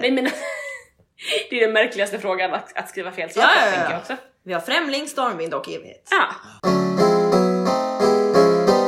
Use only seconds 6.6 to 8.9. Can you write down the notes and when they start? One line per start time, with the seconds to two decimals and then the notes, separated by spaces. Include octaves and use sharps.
6.64 D3 F#3 A3 C#4
6.97 F3 G#3 C4 E4
7.32 F#3 B3 E4
7.66 A3 C4 D#4
8.00 G#3 B3 E4 G4
8.34 C#3 F3 G#3 C#4 E4
8.67 G3 B3 D#4 G4 C5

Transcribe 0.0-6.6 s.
Nej men det är den märkligaste frågan att, att skriva fel svar Ja, på, ja, ja. tänker jag också. Vi har Främling, Stormvind och Evighet. Ja,